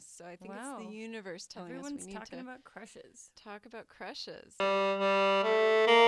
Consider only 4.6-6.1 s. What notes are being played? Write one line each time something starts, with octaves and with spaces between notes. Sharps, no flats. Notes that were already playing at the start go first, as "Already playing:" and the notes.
Already playing: G3
G3
A3
A#3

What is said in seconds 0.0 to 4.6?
So I think it's the universe telling Everyone's us we need talking to about crushes. talk about crushes.